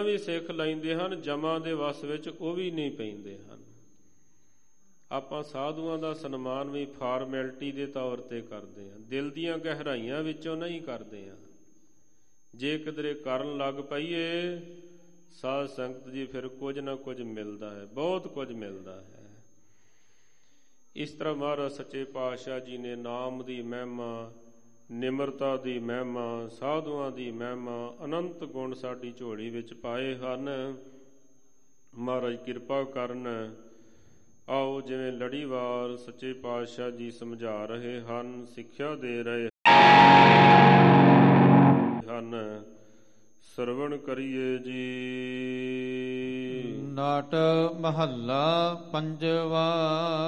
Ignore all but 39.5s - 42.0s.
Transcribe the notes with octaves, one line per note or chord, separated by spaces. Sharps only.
F#2 A#2 C#3 C#4 A#5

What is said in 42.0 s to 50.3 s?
ਹਨ ਸਰਵਣ ਕਰੀਏ ਜੀ। ਨਾਟ ਮਹੱਲਾ ਪੰਜਵਾ।